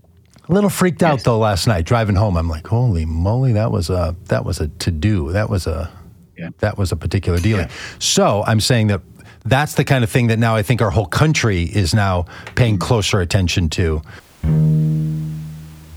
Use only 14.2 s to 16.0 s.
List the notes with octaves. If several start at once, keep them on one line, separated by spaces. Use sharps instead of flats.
D#2 D#3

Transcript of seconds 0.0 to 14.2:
A little freaked out though last night driving home. I'm like, holy moly, that was a that was a to do. That was a yeah. That was a particular dealing. Yeah. So I'm saying that that's the kind of thing that now I think our whole country is now paying closer attention to.